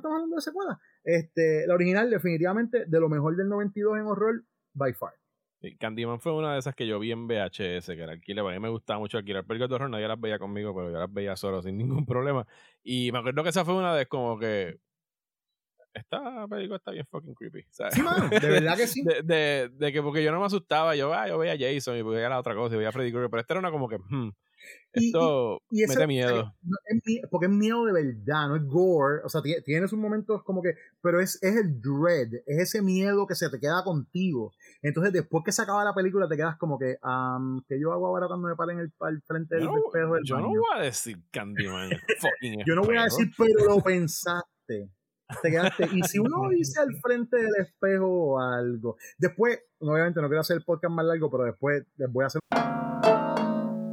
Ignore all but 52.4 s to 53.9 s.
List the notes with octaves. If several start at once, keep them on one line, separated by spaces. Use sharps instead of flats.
D2 E3 G3 A#3 C4 C#4 F5 C#6
E3 F#3 A3 D#4 A4 E5
A3 C#5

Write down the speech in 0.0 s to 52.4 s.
estamos hablando de secuelas. Este, la original, definitivamente, de lo mejor del 92 en horror, by far. Candyman fue una de esas que yo vi en VHS, que la alquilé, a mí me gustaba mucho alquilar películas de horror, nadie las veía conmigo, pero yo las veía solo, sin ningún problema. Y me acuerdo que esa fue una de como que... Esta película está bien fucking creepy. ¿sabes? Sí, mano, de verdad que sí. de, de, de que porque yo no me asustaba, yo, ah, yo veía a Jason y veía la otra cosa y veía a Freddy Krueger, pero esta era una como que, hmm, Y- esto Y eso- mete miedo. es mi- porque es miedo de verdad, no es gore. O sea, tie- tiene sus momentos como que. Pero es, es el dread, es ese miedo que se te queda contigo. Entonces, después que se acaba la película, te quedas como que. Um, ¿Qué yo hago ahora cuando me paren el, al frente del no, espejo del yo no voy a decir Candyman. fucking Yo no voy a decir, pero lo pensaste. Te quedaste. Y si uno dice al frente del espejo o algo. Después, obviamente no quiero hacer el podcast más largo, pero después les voy a hacer